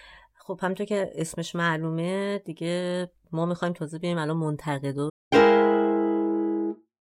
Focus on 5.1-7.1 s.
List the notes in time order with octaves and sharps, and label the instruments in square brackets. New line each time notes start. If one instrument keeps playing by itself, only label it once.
[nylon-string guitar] G#3 E4 A#4 C5 F5 G5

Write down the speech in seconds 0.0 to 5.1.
خب همونطور که اسمش معلومه دیگه ما می‌خوایم تازه بیایم الان منتقدا